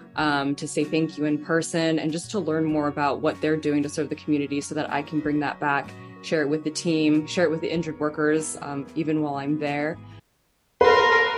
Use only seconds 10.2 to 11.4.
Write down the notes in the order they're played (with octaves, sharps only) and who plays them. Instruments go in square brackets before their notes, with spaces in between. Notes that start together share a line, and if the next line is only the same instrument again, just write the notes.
[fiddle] A#4 C6 [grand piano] B4